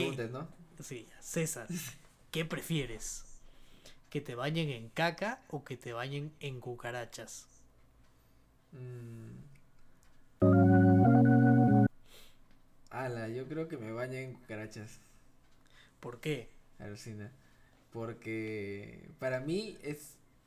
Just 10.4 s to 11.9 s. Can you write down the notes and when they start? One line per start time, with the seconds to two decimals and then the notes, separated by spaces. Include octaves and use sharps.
10.42 G#2 F#3 C#4 D#5
10.53 F5
10.63 F#5
11.04 B2 A#3 C#4 F5
11.15 F#5
11.25 F#5
11.67 A#2 G#3 C#4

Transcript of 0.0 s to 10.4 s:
preguntes, ¿no? Sí, César, ¿qué prefieres? ¿Que te bañen en caca o que te bañen en cucarachas? Mm.